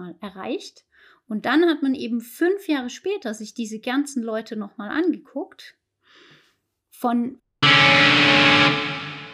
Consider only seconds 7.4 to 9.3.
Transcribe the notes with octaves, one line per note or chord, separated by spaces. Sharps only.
D3 C#4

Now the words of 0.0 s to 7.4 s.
mal, erreicht. Und dann hat man eben fünf Jahre später sich diese ganzen Leute nochmal angeguckt. Von,